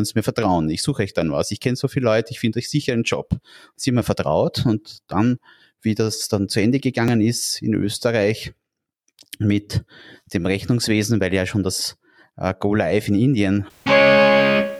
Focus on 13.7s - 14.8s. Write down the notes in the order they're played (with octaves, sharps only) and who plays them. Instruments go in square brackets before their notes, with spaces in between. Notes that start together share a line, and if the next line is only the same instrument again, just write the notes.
[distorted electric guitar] G#3 C#4 [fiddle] C#5